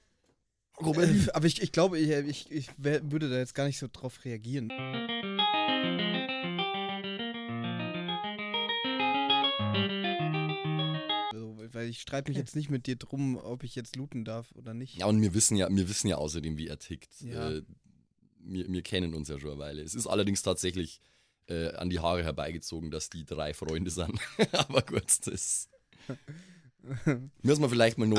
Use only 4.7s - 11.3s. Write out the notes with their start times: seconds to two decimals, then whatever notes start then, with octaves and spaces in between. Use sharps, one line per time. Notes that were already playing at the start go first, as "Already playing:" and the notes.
Already playing: C4
4.78 C3
4.94 A#3
5.09 A#3
5.23 G3
5.39 G#4
5.54 D#4
5.68 C4
5.83 F3
5.99 G#3
6.14 C4
6.29 C4
6.44 F3
6.59 G4
6.74 G3
6.89 G3
7.04 G3
7.19 A#3
7.34 A#3
7.49 A#2
7.64 F3
7.79 D#4
7.94 F3
8.08 G#4
8.24 G#3
8.39 G#3
8.54 A#4
8.69 A#4
8.85 C4
9.00 G#4
9.14 C#4
9.30 G#4
9.44 C#5
9.59 G#2
9.74 G3
9.89 G3
10.04 F4
10.19 D#3
10.34 G4
10.49 G4
10.65 D#3
10.79 C#5
10.94 D#4
11.09 G#4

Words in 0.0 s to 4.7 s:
aber ich, ich glaube, ich, ich, ich würde da jetzt gar nicht so drauf reagieren,